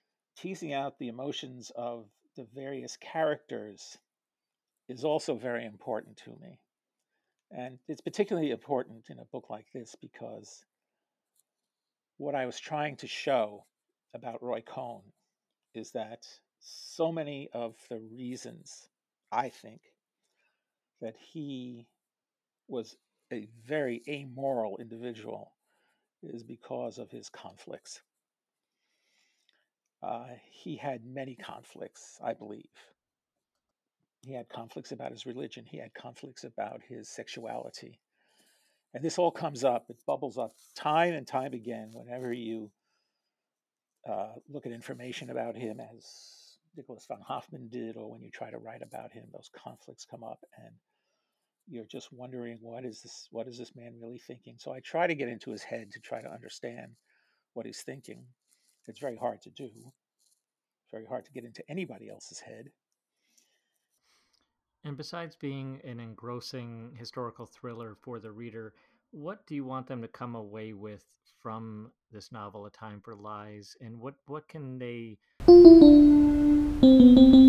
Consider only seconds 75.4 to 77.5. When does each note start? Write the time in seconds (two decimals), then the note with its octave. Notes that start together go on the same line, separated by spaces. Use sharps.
75.48 F4
75.65 E4
75.82 D4
76.83 C4
77.00 B3
77.17 C4
77.33 C4